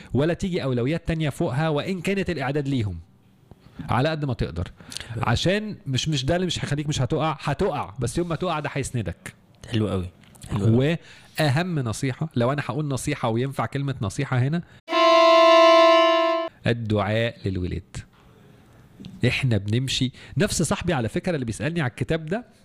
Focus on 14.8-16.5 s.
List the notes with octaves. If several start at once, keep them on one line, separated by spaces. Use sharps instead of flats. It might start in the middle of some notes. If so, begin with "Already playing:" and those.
E4 F4